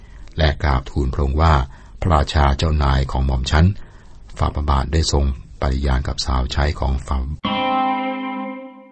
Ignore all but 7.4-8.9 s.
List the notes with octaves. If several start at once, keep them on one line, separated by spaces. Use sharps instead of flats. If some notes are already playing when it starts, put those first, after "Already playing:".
G#3 C4 D4 G5 B5 C#6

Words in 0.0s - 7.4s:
และกราบทูลพระองค์ว่าพระราชาเจ้านายของหม่อมชั้นฝ่าพระบาทได้ทรงปริญาณกับสาวใช้ของฝ่า